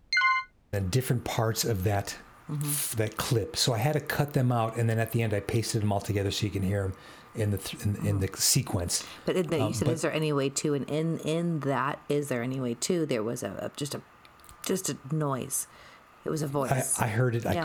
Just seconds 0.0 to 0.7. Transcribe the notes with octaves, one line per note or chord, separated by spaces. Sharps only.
C6 F#6 C7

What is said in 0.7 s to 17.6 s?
at different parts of that Mm-hmm. that clip. So I had to cut them out, and then at the end, I pasted them all together so you can hear them in the th- in, in the sequence. But in the, you Um, said, but- is there any way to? And in in that, is there any way to? There was a, a just a just a noise. It was a voice. I heard it. I